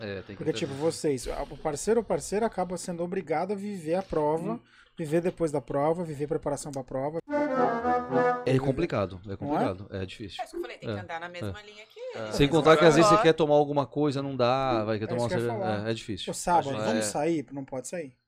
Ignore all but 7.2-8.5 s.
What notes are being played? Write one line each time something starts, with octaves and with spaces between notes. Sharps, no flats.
E2 D4
C4
C3 E3 B3
A#3
E2 B3
C3 E3
B3